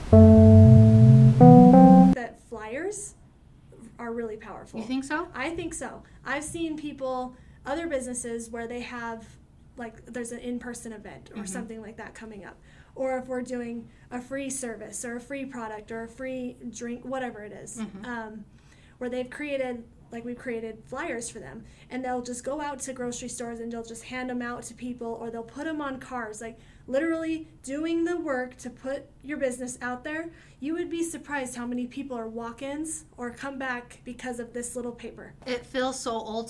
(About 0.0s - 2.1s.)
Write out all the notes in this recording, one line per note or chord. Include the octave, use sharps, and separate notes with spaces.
F#2 A3
F#2
G2
B2
A2
B2
C3
E3 B3
F#3
F#3 C4
F#3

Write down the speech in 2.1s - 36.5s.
that flyers are really powerful. You think so? I think so. I've seen people, other businesses where they have like there's an in-person event or something like that coming up. Or if we're doing a free service or a free product or a free drink, whatever it is, um, where they've created like we've created flyers for them and they'll just go out to grocery stores and they'll just hand them out to people or they'll put them on cars like literally doing the work to put your business out there you would be surprised how many people are walk-ins or come back because of this little paper It feels so old